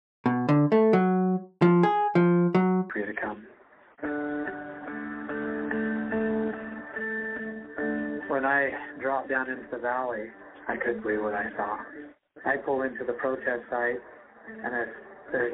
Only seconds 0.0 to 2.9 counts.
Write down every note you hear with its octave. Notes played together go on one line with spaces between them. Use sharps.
B2
D3
A3
F#3
F3
G#4
F3
F#3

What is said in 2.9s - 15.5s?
for you to come. When I dropped down into the valley, I couldn't believe what I saw. I pulled into the protest site, and there's